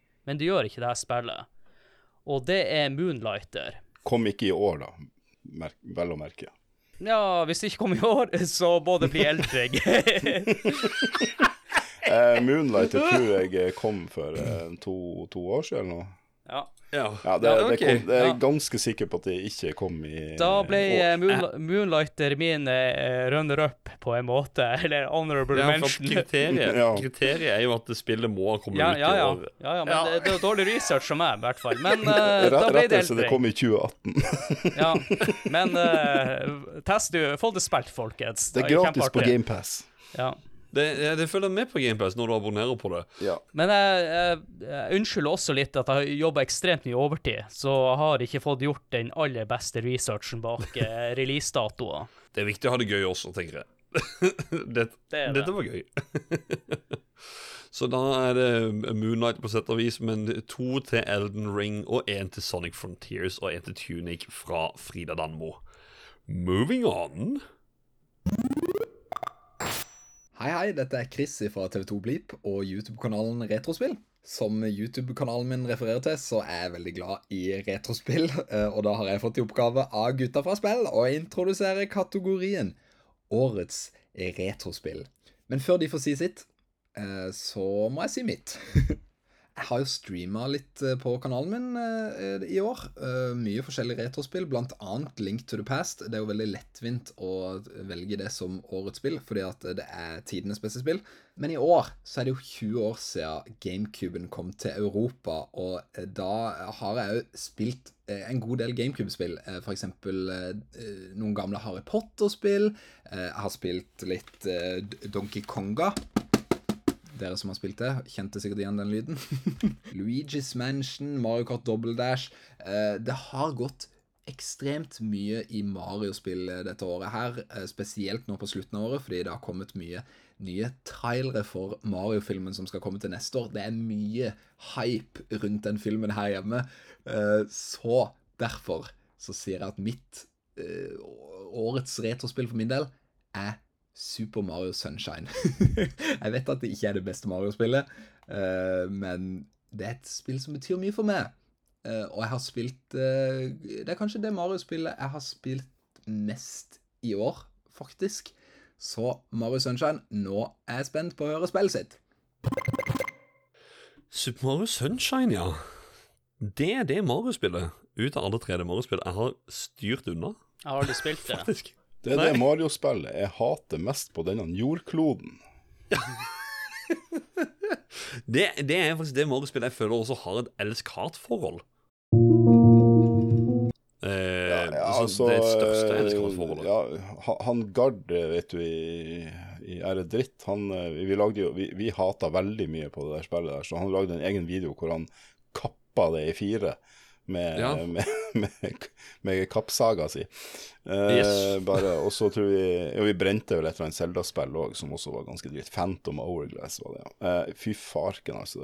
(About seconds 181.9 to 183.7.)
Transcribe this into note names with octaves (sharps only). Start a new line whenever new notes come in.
A#2
E4
A#3
A#2
A#3
E4
A#2
A#2
B3